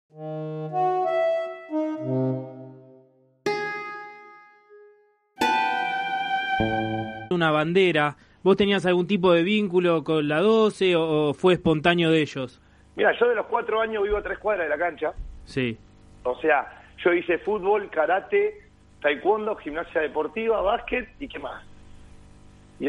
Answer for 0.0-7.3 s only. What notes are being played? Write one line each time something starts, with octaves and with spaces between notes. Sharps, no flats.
D#3
F#4
E5
D#4
C3
G#4
B4 F#5 G5 A5
A2